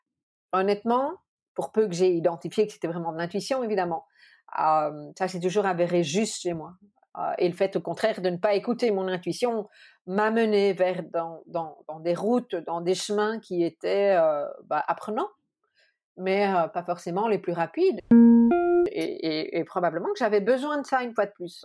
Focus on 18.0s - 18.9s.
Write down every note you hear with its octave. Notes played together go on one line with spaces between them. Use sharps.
A#3
F4